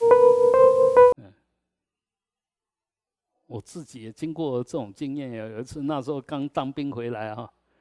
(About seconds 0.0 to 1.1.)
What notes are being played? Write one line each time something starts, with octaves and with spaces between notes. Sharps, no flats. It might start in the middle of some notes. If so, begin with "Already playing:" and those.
Already playing: A#4
B4
C5
B4